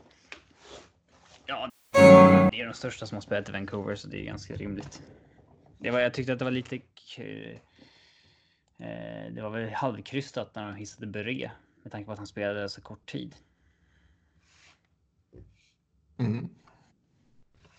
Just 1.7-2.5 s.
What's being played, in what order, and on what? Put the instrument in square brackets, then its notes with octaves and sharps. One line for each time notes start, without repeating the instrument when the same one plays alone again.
[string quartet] G2 D#3 F#3 A3 C#4 C#5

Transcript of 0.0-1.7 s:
Ja,